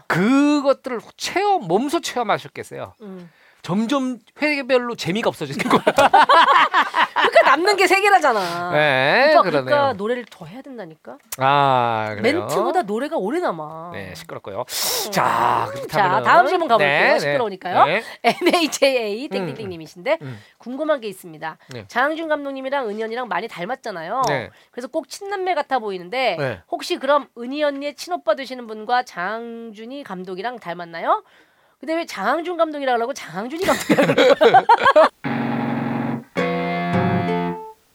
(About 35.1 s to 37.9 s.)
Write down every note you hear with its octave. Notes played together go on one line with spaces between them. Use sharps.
A#2 C#3
F2 F4 B4 C#5
G#2 C3 F#3
A4